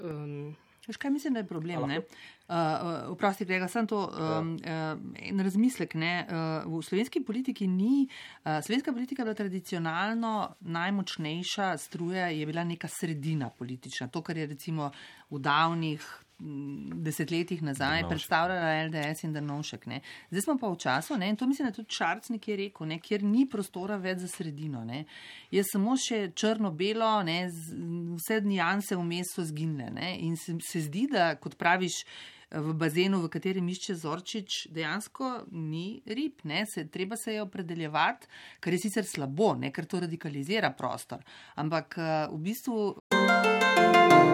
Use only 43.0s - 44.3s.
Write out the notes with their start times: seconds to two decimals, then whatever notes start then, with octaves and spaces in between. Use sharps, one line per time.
43.11 G3 A#3 C5
43.28 F5
43.44 A4
43.61 C5
43.76 F3 A3 F4
43.94 F4
44.02 F3
44.10 C3 D#3 F4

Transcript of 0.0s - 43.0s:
Um, Veš, kaj mislim, da je problem? ne? Uh, uh, Vprosti, Grega, sem to um, uh, en razmislek. Ne? Uh, v slovenski politiki ni, uh, slovenska politika je bila tradicionalno najmočnejša struja, je bila neka sredina politična. To, kar je recimo v davnih desetletjih nazaj Drnovšek. predstavljala LDS in Drnovšek. Ne? Zdaj smo pa v času, ne? in to mislim, da tudi Šarc nekje rekel, ne? kjer ni prostora več za sredino. Ne? Je samo še črno-belo, vse nijanse vmes so zginile. Ne? In se, se zdi, da kot praviš. V bazenu, v katerem išče Zorčič, dejansko ni rib. Ne? Se, treba se je opredeljevati, kar je sicer slabo, ne? ker to radikalizira prostor. Ampak eh, v bistvu